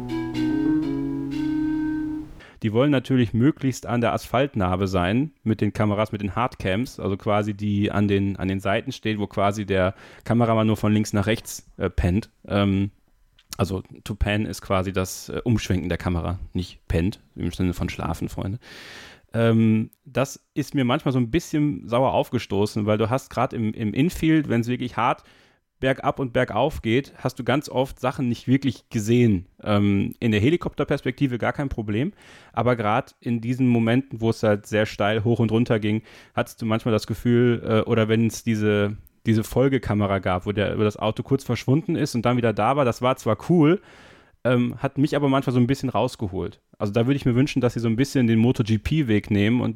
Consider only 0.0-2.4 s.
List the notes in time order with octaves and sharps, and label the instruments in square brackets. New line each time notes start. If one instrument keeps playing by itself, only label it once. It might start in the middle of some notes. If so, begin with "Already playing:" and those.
Already playing: [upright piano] B2
[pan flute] E4
[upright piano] B2 [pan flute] D#4
[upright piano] C#3
D#3
[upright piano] C#3 [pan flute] E4
[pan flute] D#4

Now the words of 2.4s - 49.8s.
Die wollen natürlich möglichst an der Asphaltnarbe sein mit den Kameras, mit den Hardcams, also quasi die an den, an den Seiten steht, wo quasi der Kameramann nur von links nach rechts äh, pennt. Ähm, also to pan ist quasi das äh, Umschwenken der Kamera, nicht pennt, im Sinne von schlafen, Freunde. Ähm, das ist mir manchmal so ein bisschen sauer aufgestoßen, weil du hast gerade im, im Infield, wenn es wirklich hart bergab und bergauf geht, hast du ganz oft Sachen nicht wirklich gesehen. Ähm, in der Helikopterperspektive gar kein Problem, aber gerade in diesen Momenten, wo es halt sehr steil hoch und runter ging, hattest du manchmal das Gefühl, äh, oder wenn es diese, diese Folgekamera gab, wo, der, wo das Auto kurz verschwunden ist und dann wieder da war, das war zwar cool, ähm, hat mich aber manchmal so ein bisschen rausgeholt. Also da würde ich mir wünschen, dass sie so ein bisschen den MotoGP-Weg nehmen und